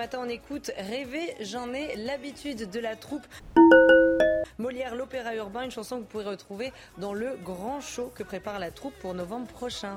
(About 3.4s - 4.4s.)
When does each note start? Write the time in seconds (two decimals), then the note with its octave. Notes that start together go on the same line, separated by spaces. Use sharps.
3.56 E4
3.71 C5
3.89 C5
4.20 D#5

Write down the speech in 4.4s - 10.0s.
Molière l'Opéra Urbain, une chanson que vous pourrez retrouver dans le grand show que prépare la troupe pour novembre prochain.